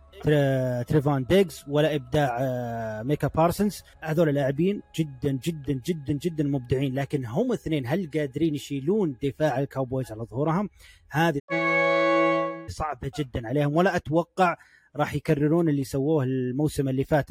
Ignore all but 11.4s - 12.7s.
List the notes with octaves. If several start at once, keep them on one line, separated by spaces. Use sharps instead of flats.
E3 C#5